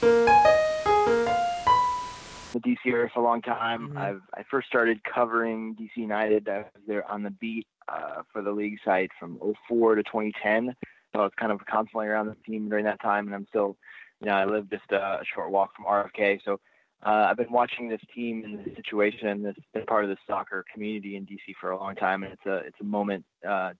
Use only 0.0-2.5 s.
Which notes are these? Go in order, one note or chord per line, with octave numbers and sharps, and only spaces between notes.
A#3
G#5
D#5
G#4
A#3
F5
B5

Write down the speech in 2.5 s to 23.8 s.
the DC area for a long time. Mm-hmm. I've I first started covering DC United. I was there on the beat uh, for the league site from 04 to 2010. So I was kind of constantly around the team during that time, and I'm still, you know, I live just a, a short walk from RFK. So uh, I've been watching this team and this situation and this been part of the soccer community in DC for a long time, and it's a it's a moment, uh,